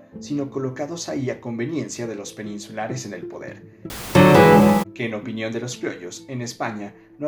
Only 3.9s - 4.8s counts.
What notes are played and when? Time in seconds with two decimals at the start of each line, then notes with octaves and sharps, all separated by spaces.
4.15 D3 F#3
4.34 E3 G#3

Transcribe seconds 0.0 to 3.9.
sino colocados ahí a conveniencia de los peninsulares en el poder,